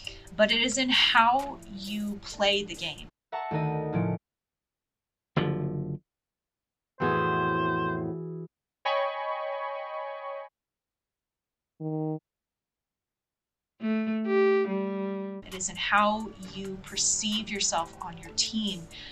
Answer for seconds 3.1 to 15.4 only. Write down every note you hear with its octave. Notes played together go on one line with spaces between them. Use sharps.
E5 F#5 A5 A#5 C#6
D2 D#3 D#4 D#5
A2 C#3 F3 C#4 D7
F#1 D3 F3
F2 A2 E3 B3 F#4 G#4 C5
C#5 D#5 G5 G#5 B5 C#6
D#3
A3
G4
G3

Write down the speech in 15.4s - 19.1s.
It is in how you perceive yourself on your team